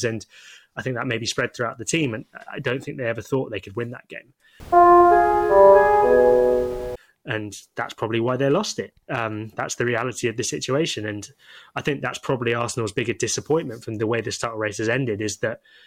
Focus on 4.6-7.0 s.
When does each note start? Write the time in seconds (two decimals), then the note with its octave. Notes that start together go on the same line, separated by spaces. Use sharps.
4.72 F4
5.11 G#4
5.50 G3
5.74 G#4
6.03 B2